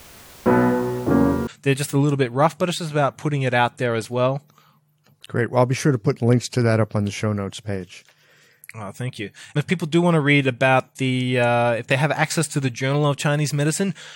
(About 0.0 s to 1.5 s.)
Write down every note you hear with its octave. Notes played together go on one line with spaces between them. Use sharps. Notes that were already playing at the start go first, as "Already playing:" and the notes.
B1 B2 F#3 B3
E2 C#3 F#3 A#3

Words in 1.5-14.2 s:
They're just a little bit rough, but it's just about putting it out there as well. Great. Well, I'll be sure to put links to that up on the show notes page. Oh, thank you. If people do want to read about the, uh, if they have access to the Journal of Chinese Medicine,